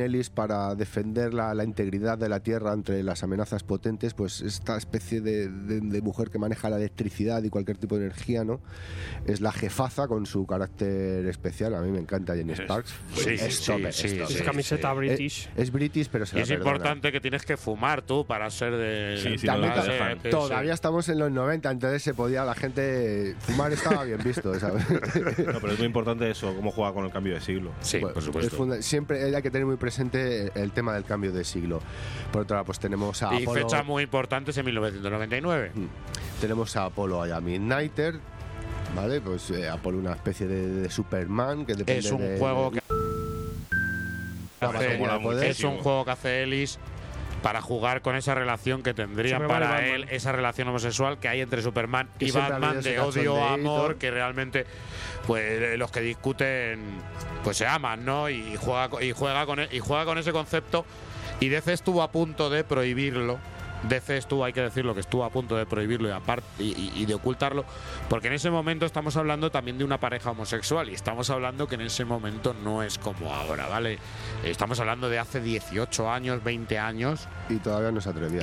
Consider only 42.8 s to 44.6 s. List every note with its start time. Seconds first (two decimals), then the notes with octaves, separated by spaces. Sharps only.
42.90 F#1 E2 A2 A4 E6
43.72 F2 A2 G6